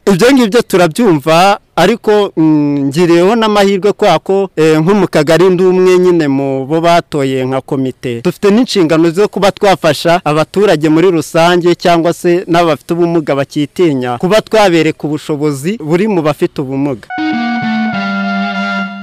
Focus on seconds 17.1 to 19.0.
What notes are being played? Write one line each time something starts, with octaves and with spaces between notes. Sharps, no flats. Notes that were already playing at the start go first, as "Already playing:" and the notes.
Already playing: F#5
D#4
A#3
A3
G3 F5
F5
F5